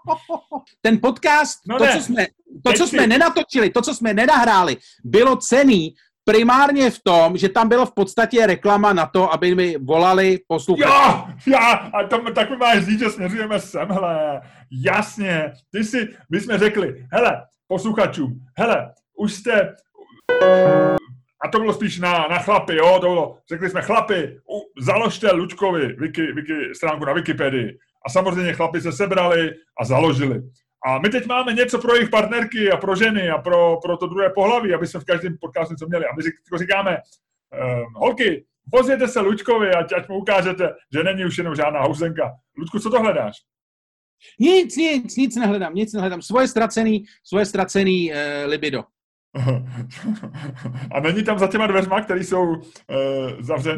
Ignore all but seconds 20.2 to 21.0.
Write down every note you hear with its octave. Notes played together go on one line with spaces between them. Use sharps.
B4
F#3 C#5
D#3